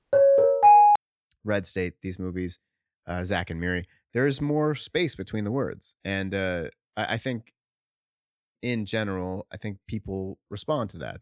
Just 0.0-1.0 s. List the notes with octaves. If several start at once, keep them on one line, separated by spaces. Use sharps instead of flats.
C#5
A#4
G#5